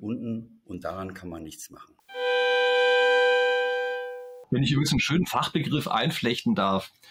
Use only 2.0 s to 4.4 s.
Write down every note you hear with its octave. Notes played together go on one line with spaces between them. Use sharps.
B4 G5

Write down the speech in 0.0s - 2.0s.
unten und daran kann man nichts machen.